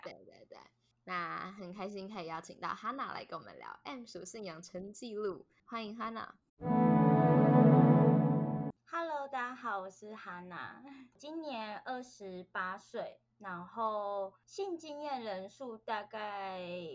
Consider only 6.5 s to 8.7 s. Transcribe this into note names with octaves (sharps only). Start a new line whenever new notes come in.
D3 E3 A3 B3 C#4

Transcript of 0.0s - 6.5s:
对对对，那很开心可以邀请到 Hanna 来跟我们聊 M 属性养成记录，欢迎 Hanna。